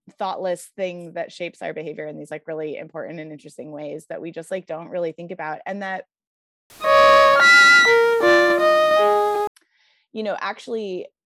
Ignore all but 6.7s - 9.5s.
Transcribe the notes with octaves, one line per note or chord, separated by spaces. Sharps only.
C#5 D#5
F6 B6
A#4
F4 D5
D#5
G#4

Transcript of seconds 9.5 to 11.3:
you know, actually